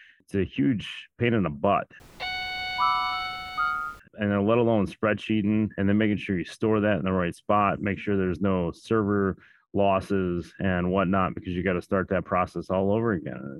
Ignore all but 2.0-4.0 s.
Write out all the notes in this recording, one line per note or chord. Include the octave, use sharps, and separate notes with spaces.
F#5
B5 D6 E6
E6
D#6 F6